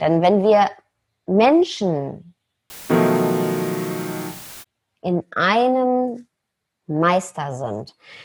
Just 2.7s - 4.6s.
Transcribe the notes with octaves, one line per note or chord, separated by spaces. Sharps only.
B2 D#3 F3 F#3 A3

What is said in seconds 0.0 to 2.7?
Denn wenn wir Menschen